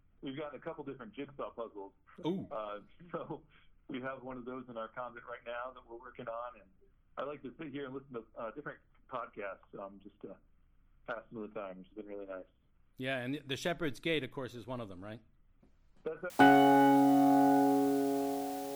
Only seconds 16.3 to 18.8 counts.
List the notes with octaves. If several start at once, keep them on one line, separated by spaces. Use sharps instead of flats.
C#3 F#5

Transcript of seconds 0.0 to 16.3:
we've gotten a couple different jigsaw puzzles. ooh, Uh, so we have one of those in our convent right now that we're working on, and I like to sit here and listen to uh, different podcasts um, just to pass some of the time, which has been really nice. yeah, and the Shepherd's Gate, of course, is one of them, right? That's